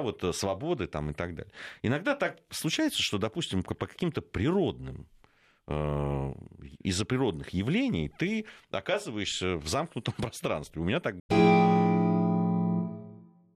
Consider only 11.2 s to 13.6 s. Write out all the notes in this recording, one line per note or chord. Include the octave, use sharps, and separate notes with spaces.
A2 F3 D4 E4 G#4 G5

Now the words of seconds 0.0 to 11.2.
вот э, свободы там и так далее. Иногда так случается, что, допустим, по каким-то природным э, из-за природных явлений ты оказываешься в замкнутом пространстве. У меня так